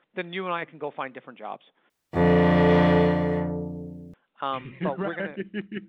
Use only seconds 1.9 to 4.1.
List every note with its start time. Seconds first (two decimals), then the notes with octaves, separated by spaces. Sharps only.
2.15 F2 D3